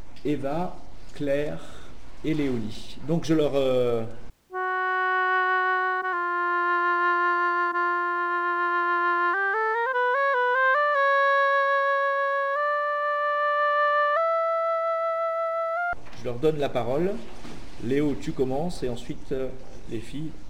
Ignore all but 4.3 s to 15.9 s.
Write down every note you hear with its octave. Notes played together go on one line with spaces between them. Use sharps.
F#4
F#4
F4
F4
G4
A4
A#4
C5
B4
C#5
B4
C5
D5
C#5
D5
E5
F5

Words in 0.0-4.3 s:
Eva, Claire et Léonie. Donc je leur, euh,